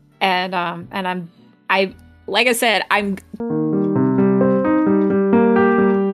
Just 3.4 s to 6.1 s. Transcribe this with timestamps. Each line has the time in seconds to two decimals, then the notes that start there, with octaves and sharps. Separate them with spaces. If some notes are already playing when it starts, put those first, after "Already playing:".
Already playing: A#3
3.50 D#3
3.73 G3
3.95 C3
4.18 G3
4.41 C4
4.65 D#4
4.86 G3
5.10 G3
5.33 A#3
5.56 G4
5.78 G3